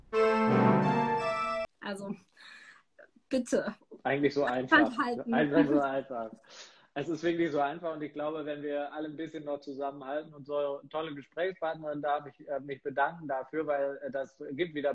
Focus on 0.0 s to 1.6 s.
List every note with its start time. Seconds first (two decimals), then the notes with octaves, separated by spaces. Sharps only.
0.12 A3 A4 C5 E7
0.46 B2 D3 D#3 G3 A3 C4
0.81 A#3 A5
1.17 E5 D6 E7